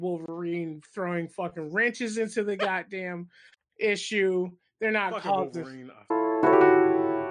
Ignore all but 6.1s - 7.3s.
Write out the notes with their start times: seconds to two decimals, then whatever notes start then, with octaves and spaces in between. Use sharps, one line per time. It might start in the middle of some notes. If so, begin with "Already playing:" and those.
Already playing: E4 F4 A4 C#5
6.43 E4 F#4 A4 C#5
6.53 G4
6.61 F#4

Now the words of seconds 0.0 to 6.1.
Wolverine throwing fucking wrenches into the goddamn issue. They're not Fucking called. Wolverine.